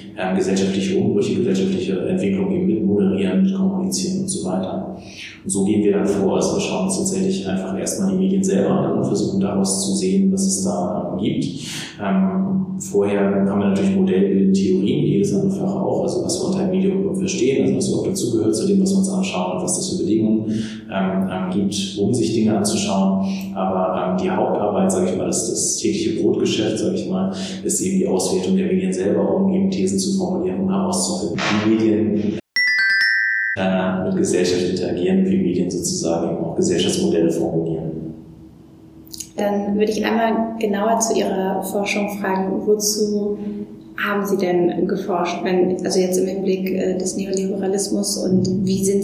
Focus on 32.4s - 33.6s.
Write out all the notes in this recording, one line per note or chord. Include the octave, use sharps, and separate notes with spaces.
B6
A6
G6
A6
A#6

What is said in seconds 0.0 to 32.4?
ähm, gesellschaftliche Umbrüche, gesellschaftliche Entwicklung eben mit moderieren, mit kommunizieren und so weiter. Und so gehen wir dann vor. Also wir schauen uns tatsächlich einfach erstmal die Medien selber an und versuchen daraus zu sehen, was es da ähm, gibt. Ähm, vorher haben wir natürlich Modellbilden, Theorien, jedes andere Fach auch, also was wir unter einem Medium verstehen, also was überhaupt dazugehört zu dem, was wir uns anschauen und was das für Bedingungen ähm, ähm, gibt, um sich Dinge anzuschauen. Aber ähm, die Hauptarbeit, sage ich mal, das, das tägliche Brotgeschäft, sage ich mal, ist eben die Auswertung der Medien selber, um eben Thesen zu formulieren, um herauszufinden, wie Medien